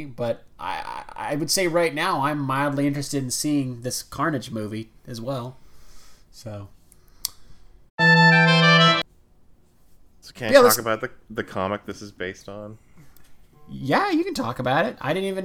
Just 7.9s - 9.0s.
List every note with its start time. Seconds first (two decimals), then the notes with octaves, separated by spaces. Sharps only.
7.99 E3 A5
8.15 A5
8.32 G5
8.47 C5
8.62 D5
8.79 E5